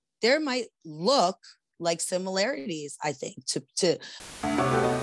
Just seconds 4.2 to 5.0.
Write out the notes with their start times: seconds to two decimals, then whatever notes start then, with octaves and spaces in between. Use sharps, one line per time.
4.43 D2
4.58 C3 C#5 F#5
4.70 A3 B3 F#4 G4 A4
4.84 D#5